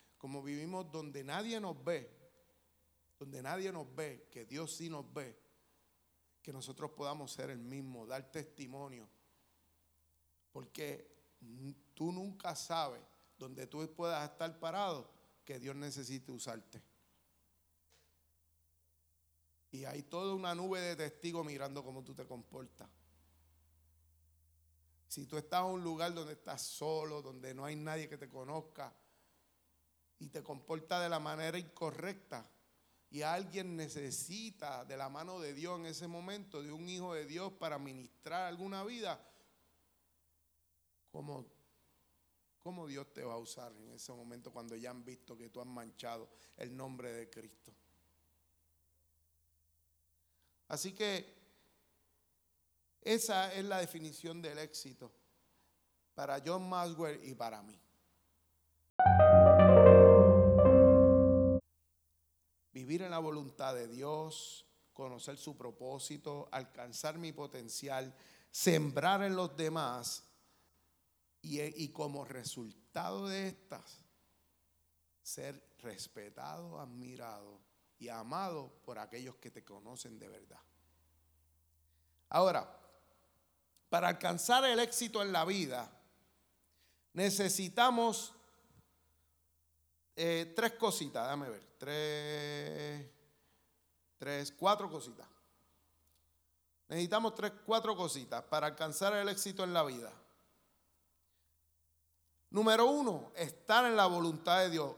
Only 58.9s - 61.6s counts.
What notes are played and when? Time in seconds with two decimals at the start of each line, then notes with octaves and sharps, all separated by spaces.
58.99 F#5
59.06 F#2 G5
59.19 D#5
59.33 F#2
59.46 D5
59.59 F#3 D5
59.69 C5
59.76 A#4
59.86 F#2 C5
60.13 G3
60.40 C2
60.59 D5
60.65 C4 C5